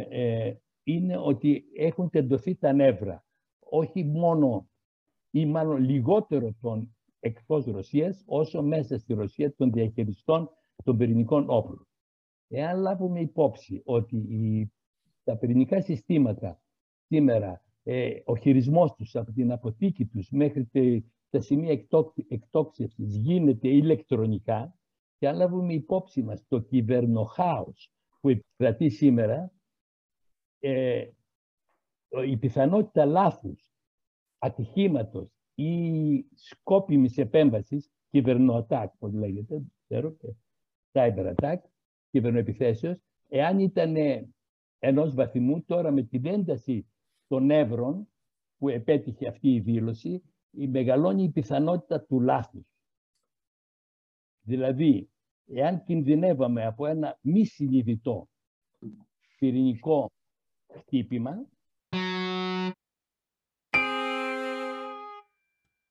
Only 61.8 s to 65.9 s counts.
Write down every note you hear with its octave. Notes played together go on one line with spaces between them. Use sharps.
F#3
C4 G#4 D7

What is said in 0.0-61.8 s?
ε, είναι ότι έχουν τεντωθεί τα νεύρα. Όχι μόνο ή μάλλον λιγότερο των εκτός Ρωσίας, όσο μέσα στη Ρωσία των διαχειριστών των πυρηνικών όπλων. Εάν λάβουμε υπόψη ότι οι, τα πυρηνικά συστήματα σήμερα, ε, ο χειρισμός τους από την αποθήκη τους μέχρι τα σημεία εκτόξευσης γίνεται ηλεκτρονικά και αν λάβουμε υπόψη μας το κυβερνοχάος που επικρατεί σήμερα, ε, η πιθανότητα λάθους, ατυχήματος ή σκόπιμης επέμβασης, κυβερνοατάκ, όπως λέγεται, ξέρω, και cyber attack, κυβερνοεπιθέσεως, εάν ήταν ενός βαθμού, τώρα με την ένταση των εύρων που επέτυχε αυτή η δήλωση, η μεγαλώνει η πιθανότητα του λάθους. Δηλαδή, εάν κινδυνεύαμε από ένα μη συνειδητό πυρηνικό χτύπημα,